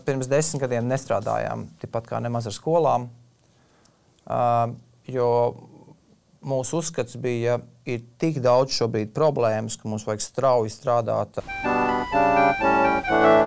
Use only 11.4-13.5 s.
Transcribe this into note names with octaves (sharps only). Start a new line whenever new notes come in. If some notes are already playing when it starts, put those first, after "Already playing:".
G5
B2 G3 B3 D4 A5
B5
C#3 G3 D4 A5
G5
A2 G3 C#4 A5
G5
G5
A2 E3 A3 D4 F#5
E5